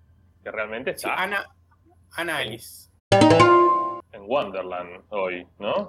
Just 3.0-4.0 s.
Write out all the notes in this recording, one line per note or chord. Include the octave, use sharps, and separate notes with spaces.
G3
D#4
E3
F4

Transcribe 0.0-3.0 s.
que realmente Sí, está Ana, Ana Alice.